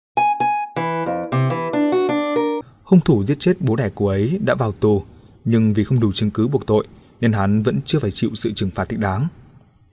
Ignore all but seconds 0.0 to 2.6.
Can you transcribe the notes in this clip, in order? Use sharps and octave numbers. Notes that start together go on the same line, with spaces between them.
G#5
G#5
E3
F2
C3
E3
D4
F#4
D4
A#4